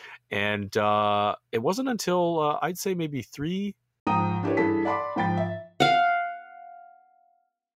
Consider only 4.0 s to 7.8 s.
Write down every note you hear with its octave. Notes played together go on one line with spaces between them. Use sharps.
G#2 F3 G5 A#5 D#6 D#7
D4 E4 G4 A#4 B4 C#5
G2 E3 G#4 A4 B6
D5 F#5 A5 B5 C6 D6
G#2 F3 G5 B5 A6
E5
F5 F#5